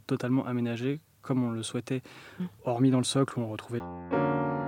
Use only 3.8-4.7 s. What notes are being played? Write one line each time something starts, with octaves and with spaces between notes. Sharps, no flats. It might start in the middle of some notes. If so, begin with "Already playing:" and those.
Already playing: F2
D3 F#3 A#3 C#4